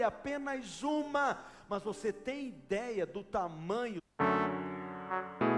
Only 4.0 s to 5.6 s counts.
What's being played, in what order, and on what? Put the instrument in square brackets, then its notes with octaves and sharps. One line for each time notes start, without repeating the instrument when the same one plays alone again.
[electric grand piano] F#2 D3 F#3 C#4 [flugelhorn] A3
[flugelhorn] F#3
[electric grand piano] B2 A3 E4 G#4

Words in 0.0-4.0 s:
apenas uma. Mas você tem ideia do tamanho